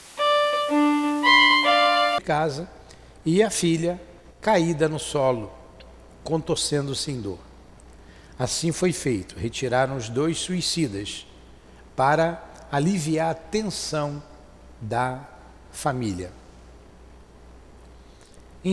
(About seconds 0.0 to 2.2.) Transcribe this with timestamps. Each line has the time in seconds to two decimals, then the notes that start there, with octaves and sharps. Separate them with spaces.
0.18 D5
0.69 D4
1.23 B5 C6
1.65 D5 F5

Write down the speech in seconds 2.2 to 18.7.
casa e a filha caída no solo, contorcendo-se em dor. Assim foi feito, retiraram os dois suicidas para aliviar a tensão da família. Em